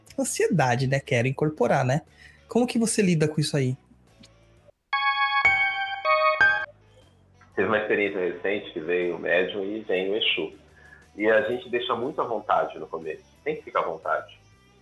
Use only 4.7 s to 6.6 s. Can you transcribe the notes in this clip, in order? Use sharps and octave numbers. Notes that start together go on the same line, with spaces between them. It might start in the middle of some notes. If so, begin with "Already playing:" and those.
G#5 C#6
G5 C#7
D#5 C#6
G#5 G6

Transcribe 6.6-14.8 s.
Teve uma experiência recente que veio o médium e vem o Exu. E a gente deixa muito à vontade no começo. Tem que ficar à vontade.